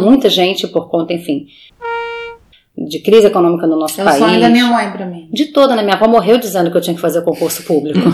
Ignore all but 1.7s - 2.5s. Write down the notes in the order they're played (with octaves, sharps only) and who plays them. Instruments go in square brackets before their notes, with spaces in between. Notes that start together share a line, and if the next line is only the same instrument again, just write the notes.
[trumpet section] A#4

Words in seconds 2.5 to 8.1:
de crise econômica no nosso É o país. sonho da minha mãe pra mim. De toda, né? Minha avó morreu dizendo que eu tinha que fazer concurso público.